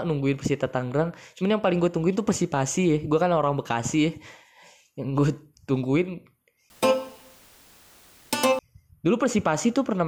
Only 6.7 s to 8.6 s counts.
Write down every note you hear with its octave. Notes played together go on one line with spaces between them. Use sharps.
A3 C4
D4
C4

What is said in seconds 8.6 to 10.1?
dulu Persipasi tuh pernah